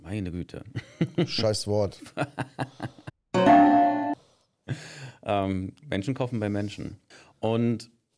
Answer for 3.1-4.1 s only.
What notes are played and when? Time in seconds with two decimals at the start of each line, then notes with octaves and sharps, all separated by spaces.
3.34 F#3 C5
3.46 D4 E5 F5 G5